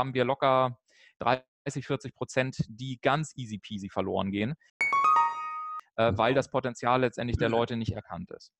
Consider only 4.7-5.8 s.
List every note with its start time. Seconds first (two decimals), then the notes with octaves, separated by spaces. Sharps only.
4.81 C#7
4.93 C#6
5.04 D#6
5.16 A#5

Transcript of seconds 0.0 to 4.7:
haben wir locker 30, 40 Prozent, die ganz easy peasy verloren gehen,